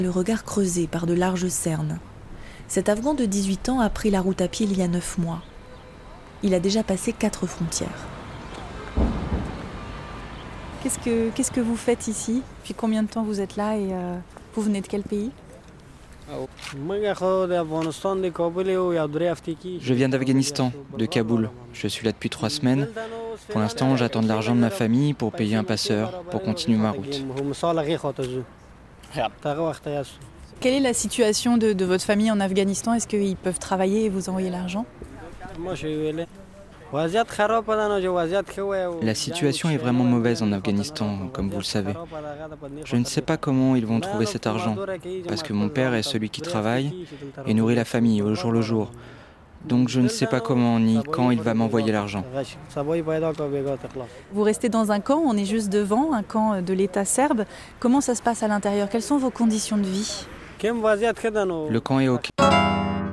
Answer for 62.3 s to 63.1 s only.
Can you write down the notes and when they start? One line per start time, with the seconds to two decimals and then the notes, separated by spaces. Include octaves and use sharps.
62.39 E2 G2 C#4 E5
62.51 E4 F5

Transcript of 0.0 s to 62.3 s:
le regard creusé par de larges cernes. Cet Afghan de 18 ans a pris la route à pied il y a 9 mois. Il a déjà passé quatre frontières. Qu'est-ce que, qu'est-ce que vous faites ici? Puis combien de temps vous êtes là et euh, vous venez de quel pays? Je viens d'Afghanistan, de Kaboul. Je suis là depuis trois semaines. Pour l'instant, j'attends de l'argent de ma famille pour payer un passeur, pour continuer ma route. Quelle est la situation de, de votre famille en Afghanistan? Est-ce qu'ils peuvent travailler et vous envoyer l'argent? La situation est vraiment mauvaise en Afghanistan, comme vous le savez. Je ne sais pas comment ils vont trouver cet argent, parce que mon père est celui qui travaille et nourrit la famille au jour le jour. Donc je ne sais pas comment ni quand il va m'envoyer l'argent. Vous restez dans un camp, on est juste devant, un camp de l'État serbe. Comment ça se passe à l'intérieur? Quelles sont vos conditions de vie? Le camp est ok,